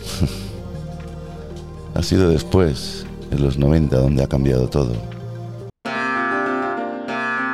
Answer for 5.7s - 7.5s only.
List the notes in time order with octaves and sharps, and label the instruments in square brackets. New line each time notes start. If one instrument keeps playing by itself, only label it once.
[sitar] C3 [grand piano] A#3
[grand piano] A#3
C4
C4 F4
D4 G4
C4 F4
C4 F4
A#3 D4
C4
[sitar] C3 [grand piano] A#3
[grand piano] C4